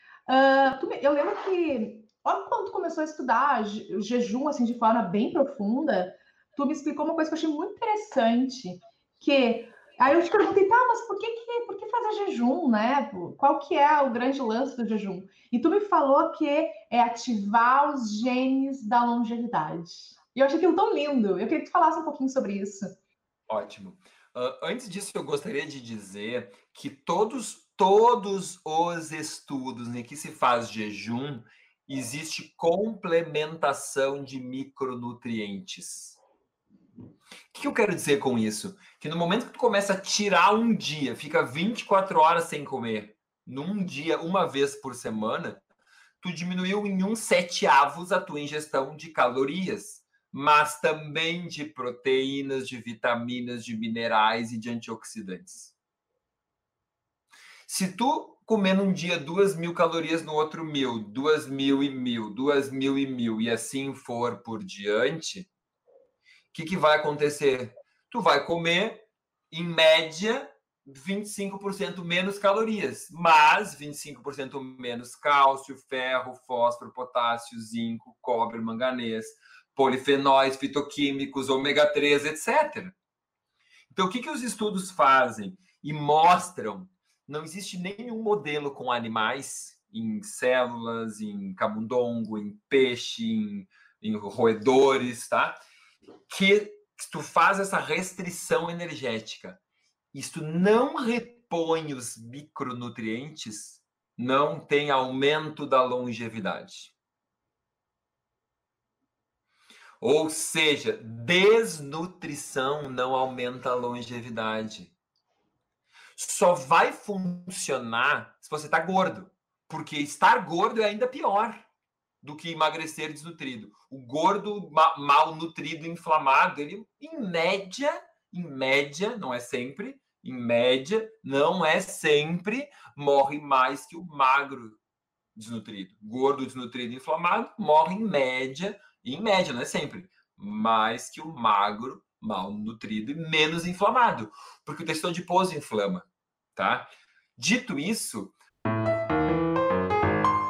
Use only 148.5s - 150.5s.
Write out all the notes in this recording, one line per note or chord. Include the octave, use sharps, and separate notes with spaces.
A2
E5
D#2
E3
C5
F#2
G#4
G#1
C6